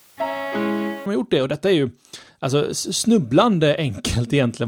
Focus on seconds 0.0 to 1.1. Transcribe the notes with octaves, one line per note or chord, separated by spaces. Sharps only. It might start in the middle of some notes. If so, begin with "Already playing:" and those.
C#4 E5 A#5
G#3 E4 G#4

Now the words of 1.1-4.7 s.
har gjort det, och detta är ju alltså, snubblande enkelt egentligen